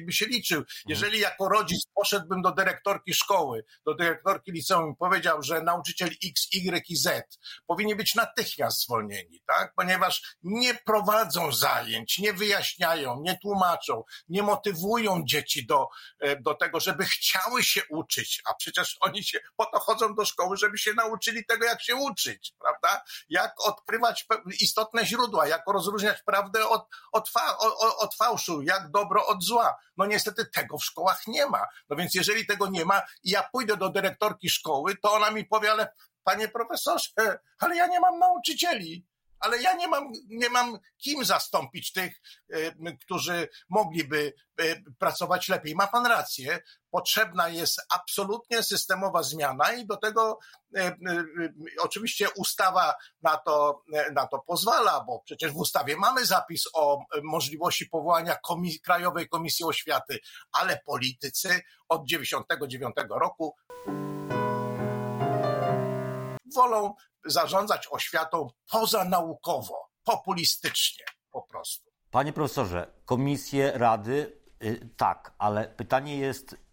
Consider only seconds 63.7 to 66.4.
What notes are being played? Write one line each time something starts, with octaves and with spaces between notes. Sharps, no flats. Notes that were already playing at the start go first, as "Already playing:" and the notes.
Already playing: B4
D3 G3
B2 G#3 B4
B2 G#3
C3 D#3 G#3 F5
D#5
D5
C5
F5
C3 G3 D#5